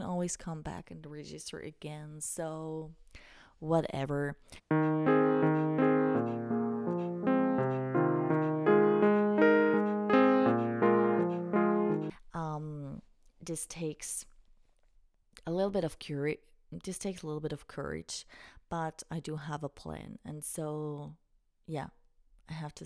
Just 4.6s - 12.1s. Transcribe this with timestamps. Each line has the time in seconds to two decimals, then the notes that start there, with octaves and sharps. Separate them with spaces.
4.71 D#3
5.06 C4 G#4
5.42 D#3
5.78 C4 G#4
6.15 A#2
6.50 A#3 G#4
6.87 F3
7.23 G#3 C4
7.58 C3
7.95 D#3 C4 F4
8.30 D#3
8.66 G#3 F4 G#4
9.02 G#3
9.38 D#4 A#4
9.74 G#3
10.10 C4 G#4
10.46 A#2
10.82 G#3 F4 A#4
11.18 F3
11.53 G#3 F4 G#4
11.89 D#3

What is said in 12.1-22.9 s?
Um this takes a little bit of courage this takes a little bit of courage, but I do have a plan. And so yeah, I have to